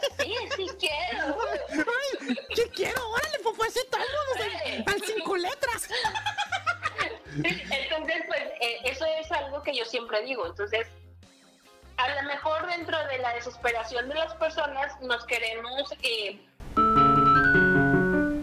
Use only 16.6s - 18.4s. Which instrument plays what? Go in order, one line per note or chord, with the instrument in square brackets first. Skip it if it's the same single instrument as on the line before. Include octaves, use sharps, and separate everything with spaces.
[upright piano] A3 [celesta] E6
[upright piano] C#3 [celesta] E6
[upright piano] C#3 [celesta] E6
[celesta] E6
[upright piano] C#3 [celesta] G6
[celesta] F#6
[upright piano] F#3 [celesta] F#6
[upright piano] C#3
F#3
D4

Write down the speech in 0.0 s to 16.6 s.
sí, sí quiero. Ay, ¿qué quiero? Órale, vámonos al- al cinco letras. Entonces, pues, eh, eso es algo que yo siempre digo. Entonces, a lo mejor dentro de la desesperación de las personas nos queremos eh,